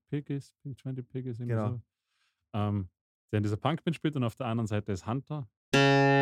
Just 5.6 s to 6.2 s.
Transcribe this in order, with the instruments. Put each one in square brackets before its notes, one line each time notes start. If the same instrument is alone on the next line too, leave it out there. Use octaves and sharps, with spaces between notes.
[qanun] C#3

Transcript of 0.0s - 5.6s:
Piggies, Pig 20 Piggies, irgendwie Genau. so. Ähm, der in dieser Punkband spielt und auf der anderen Seite ist Hunter.